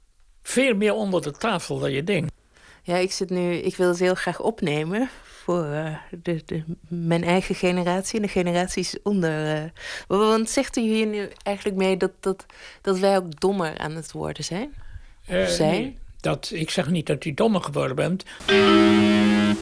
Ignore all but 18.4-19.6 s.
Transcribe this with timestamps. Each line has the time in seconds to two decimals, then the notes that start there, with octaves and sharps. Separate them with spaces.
18.49 G#2 G4 D#5
18.67 E4